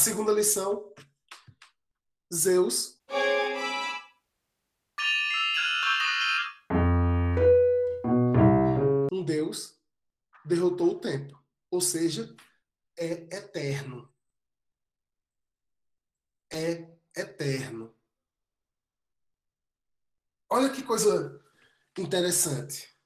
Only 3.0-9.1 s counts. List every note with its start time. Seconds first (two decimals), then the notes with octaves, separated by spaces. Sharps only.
3.11 C4 G#4 C#5 D6 G#6
3.55 G#5 B5 D6 E6
4.98 D6 A6 D#7 F7 G7
5.30 E6 C7
5.54 F6 F#6 G#6 D#7 E7 F#7
5.83 C#6 E6 G6 G7
6.00 C#6 D#6 F#6 A#6 E7
6.20 D#7 E7 G7
6.70 F2
7.37 B4
8.04 B2
8.34 C2
8.75 C#3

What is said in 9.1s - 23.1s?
um deus, derrotou o tempo. Ou seja, é eterno. É eterno. Olha que coisa interessante,